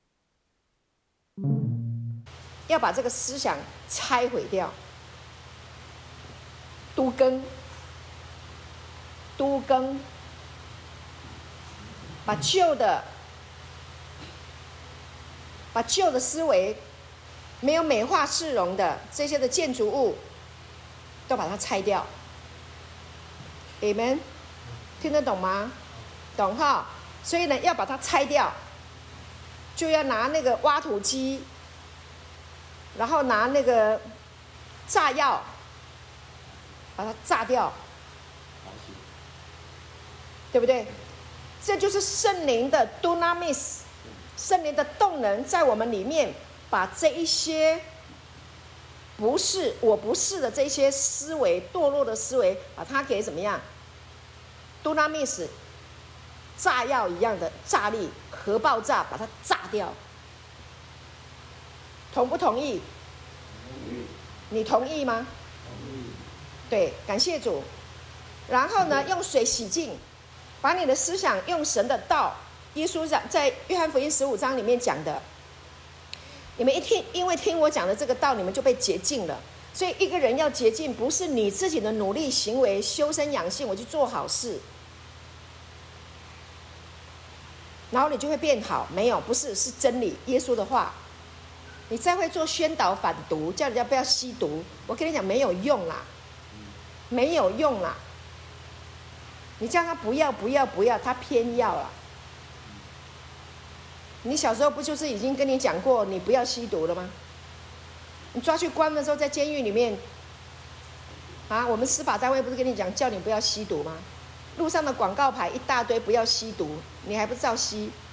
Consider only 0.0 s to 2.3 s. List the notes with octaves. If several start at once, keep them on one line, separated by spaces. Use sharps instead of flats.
G3
C#3
A3
D#3
A#2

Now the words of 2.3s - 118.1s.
要把这个思想拆毁掉，都更，都更，把旧的，把旧的思维。没有美化市容的这些的建筑物，都把它拆掉。你们听得懂吗？懂哈。所以呢，要把它拆掉，就要拿那个挖土机，然后拿那个炸药，把它炸掉，对不对？这就是圣灵的 Dunamis，圣灵的动能在我们里面。把这一些不是我不是的这些思维堕落的思维，把它给怎么样？Dunamis，炸药一样的炸力，核爆炸，把它炸掉。同不同意？同意。你同意吗？同意。对，感谢主。然后呢，用水洗净，把你的思想用神的道。耶稣在在约翰福音十五章里面讲的。你们一听，因为听我讲的这个道，你们就被洁净了。所以一个人要洁净，不是你自己的努力行为、修身养性，我去做好事。然后你就会变好。没有，不是，是真理，耶稣的话。你再会做宣导反毒，叫人家不要吸毒，我跟你讲没有用啦，没有用啦。你叫他不要不要不要，他偏要了。你小时候不就是已经跟你讲过你不要吸毒了吗？你抓去关的时候，在监狱里面，啊，我们司法单位不是跟你讲叫你不要吸毒吗？路上的广告牌一大堆，不要吸毒，你还不知道吸，